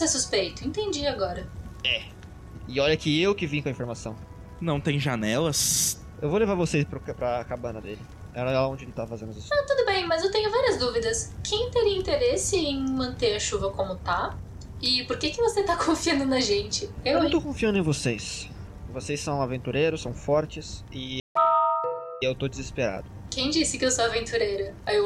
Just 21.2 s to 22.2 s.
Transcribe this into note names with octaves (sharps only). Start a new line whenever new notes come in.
E5 A#5 D#6 E6
B4